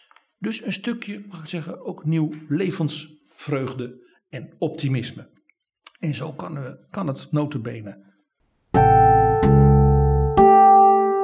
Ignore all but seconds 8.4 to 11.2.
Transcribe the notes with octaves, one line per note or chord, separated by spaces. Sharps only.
A1 C3 A4 F#5 G5
C#2 G#3
A3 G4